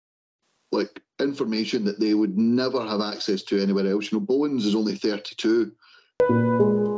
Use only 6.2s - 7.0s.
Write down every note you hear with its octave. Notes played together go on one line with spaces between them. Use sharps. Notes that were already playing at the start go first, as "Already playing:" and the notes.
Already playing: B4
A#2
G#3